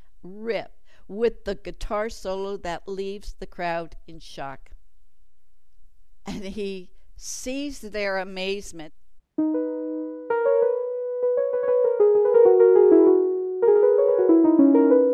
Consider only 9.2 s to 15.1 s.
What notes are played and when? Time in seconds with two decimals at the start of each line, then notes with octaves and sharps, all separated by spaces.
9.38 D#4
9.54 B4
10.30 A#4
10.45 C#5
10.62 B4
11.23 B4
11.37 C#5
11.53 B4
11.63 C#5
11.68 B4
11.84 A#4
12.00 G#4
12.15 G#4
12.25 B4
12.34 A#4
12.45 F#4
12.60 A#4
12.75 G#4
12.91 E4
13.07 F#4
13.62 A#4
13.67 G#4
13.76 A#4
13.83 B4
13.98 C#5
14.08 B4
14.18 F#4
14.29 E4
14.44 D#4
14.59 C#4
14.74 A#4
14.91 B4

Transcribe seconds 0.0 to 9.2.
rip with the guitar solo that leaves the crowd in shock. And he sees their amazement